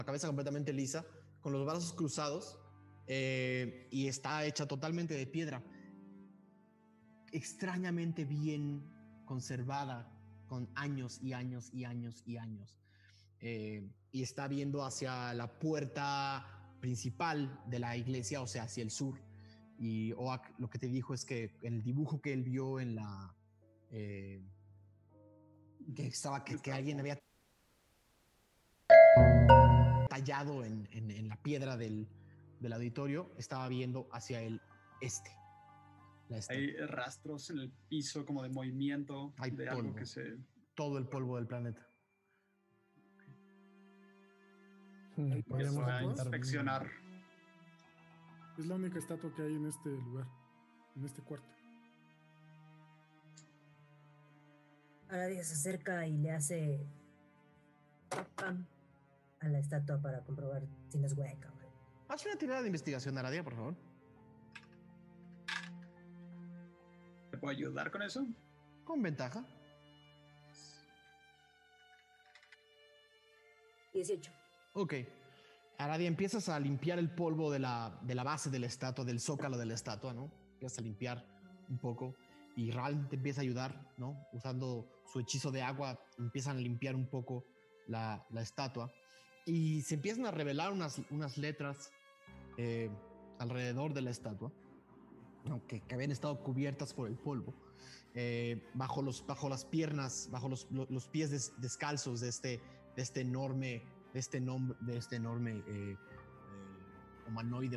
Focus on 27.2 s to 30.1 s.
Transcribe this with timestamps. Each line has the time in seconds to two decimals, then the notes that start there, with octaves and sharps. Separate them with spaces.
28.90 D5 E5 F5 B6 C7
29.17 D#2 B2
29.49 C5 A#5